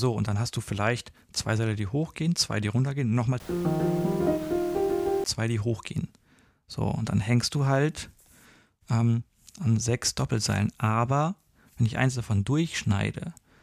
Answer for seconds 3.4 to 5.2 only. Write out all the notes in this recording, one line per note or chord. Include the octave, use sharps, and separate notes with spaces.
F3
D#3
F3
G3
F4
D#4
F4
G4
F4
G4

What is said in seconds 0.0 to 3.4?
So, und dann hast du vielleicht zwei Seile, die hochgehen, zwei, die runtergehen, und nochmal